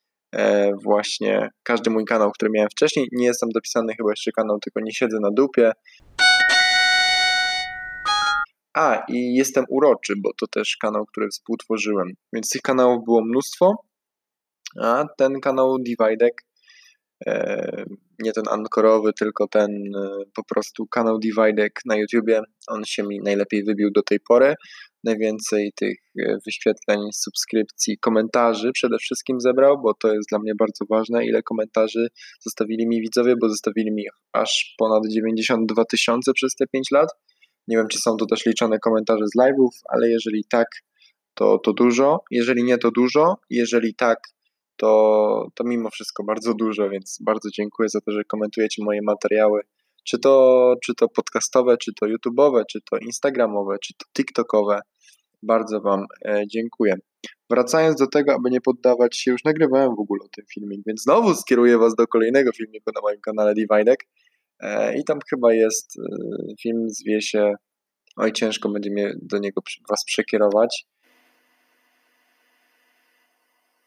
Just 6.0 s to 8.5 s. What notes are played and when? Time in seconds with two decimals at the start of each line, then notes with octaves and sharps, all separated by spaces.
6.19 F#5 F#6
6.40 A#6
6.50 F#5
6.60 B6
8.05 G#5 D#6
8.22 F6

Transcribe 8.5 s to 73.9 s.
A, i jestem uroczy, bo to też kanał, który współtworzyłem. Więc tych kanałów było mnóstwo a ten kanał Dividek, e, nie ten ankorowy, tylko ten e, po prostu kanał Dividek na YouTubie, on się mi najlepiej wybił do tej pory. Najwięcej tych e, wyświetleń, subskrypcji, komentarzy przede wszystkim zebrał, bo to jest dla mnie bardzo ważne, ile komentarzy zostawili mi widzowie, bo zostawili mi aż ponad 92 tysiące przez te 5 lat. Nie wiem, czy są to też liczone komentarze z live'ów, ale jeżeli tak, to, to dużo. Jeżeli nie, to dużo. Jeżeli tak, to, to mimo wszystko bardzo dużo, więc bardzo dziękuję za to, że komentujecie moje materiały. Czy to, czy to podcastowe, czy to YouTube'owe, czy to Instagramowe, czy to TikTokowe. Bardzo Wam e, dziękuję. Wracając do tego, aby nie poddawać się, już nagrywałem w ogóle o tym filmik, więc znowu skieruję Was do kolejnego filmiku na moim kanale Dividek. E, I tam chyba jest e, film, zwie się. Oj, ciężko będzie mnie do niego Was przekierować.